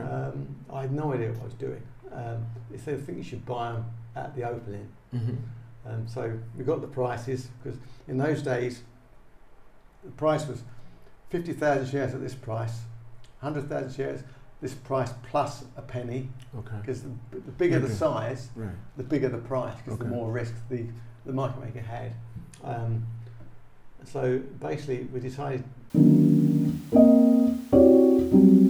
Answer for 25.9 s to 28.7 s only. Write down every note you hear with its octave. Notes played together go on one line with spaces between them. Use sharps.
D3 D#3 F#3 A#3 C#4
A#3 C4 D#5
C4 E4 F#4 G4 C#5 D5
F#3 G3 C4 G4